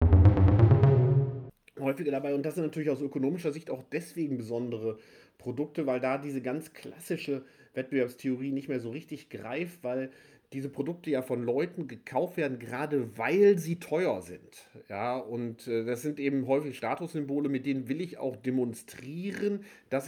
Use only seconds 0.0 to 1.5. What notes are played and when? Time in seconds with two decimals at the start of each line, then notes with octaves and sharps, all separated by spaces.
0.02 E2
0.12 G2
0.25 G#2
0.37 G2
0.48 G#2
0.59 A#2
0.71 C#3
0.83 C#3
0.94 B2
1.05 C#3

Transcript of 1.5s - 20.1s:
häufiger dabei. Und das sind natürlich aus ökonomischer Sicht auch deswegen besondere Produkte, weil da diese ganz klassische Wettbewerbstheorie nicht mehr so richtig greift, weil diese Produkte ja von Leuten gekauft werden, gerade weil sie teuer sind. Ja, und äh, das sind eben häufig Statussymbole, mit denen will ich auch demonstrieren, dass